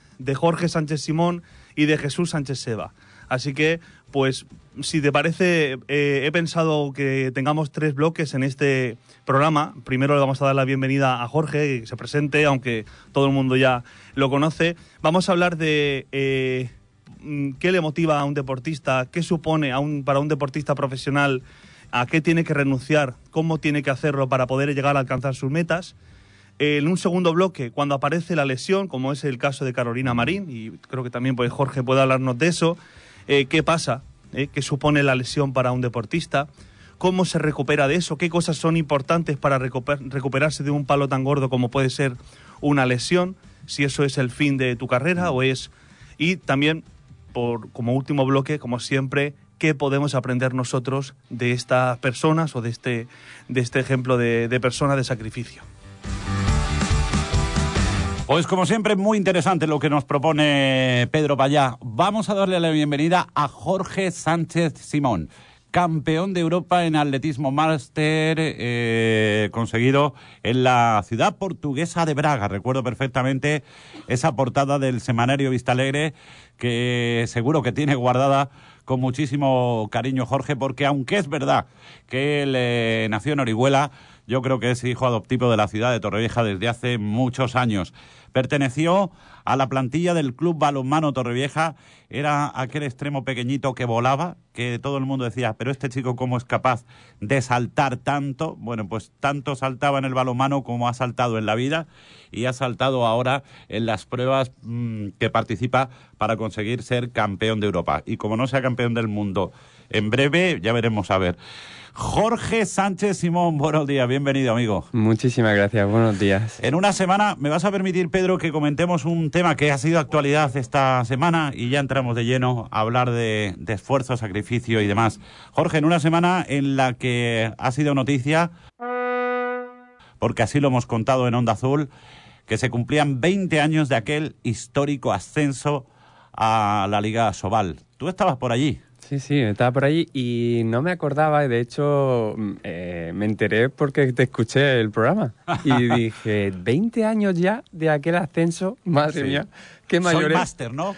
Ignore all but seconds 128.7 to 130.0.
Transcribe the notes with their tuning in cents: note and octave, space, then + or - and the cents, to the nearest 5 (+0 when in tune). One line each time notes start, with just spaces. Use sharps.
B3 +0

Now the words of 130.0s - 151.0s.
porque así lo hemos contado en Onda Azul, que se cumplían 20 años de aquel histórico ascenso a la Liga Sobal. ¿Tú estabas por allí? Sí, sí, estaba por allí y no me acordaba y de hecho eh, me enteré porque te escuché el programa y dije, 20 años ya de aquel ascenso, madre Sí. mía, qué mayores... Soy máster, ¿no?